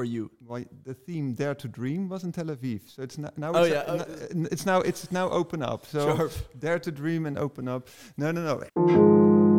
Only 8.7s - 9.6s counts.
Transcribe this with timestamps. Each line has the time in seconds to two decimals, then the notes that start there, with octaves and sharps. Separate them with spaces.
8.76 D#3 F3
8.94 G#2 G#3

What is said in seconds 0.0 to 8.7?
you. why the theme "Dare to Dream" was in Tel Aviv. So it's no- now. Oh, it's, yeah, uh, n- it's now. It's now open up. So Sharp. dare to dream and open up. No, no, no,